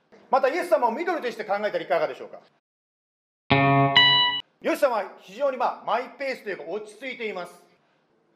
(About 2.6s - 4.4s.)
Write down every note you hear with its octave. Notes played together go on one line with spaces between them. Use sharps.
C#3
B5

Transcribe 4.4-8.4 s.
イエス様は非常にまあマイペースというか落ち着いています。